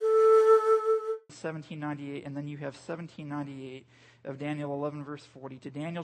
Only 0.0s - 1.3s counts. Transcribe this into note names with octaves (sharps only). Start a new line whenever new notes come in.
A4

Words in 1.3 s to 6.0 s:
1798, and then you have 1798 of Daniel 11, verse 40, to Daniel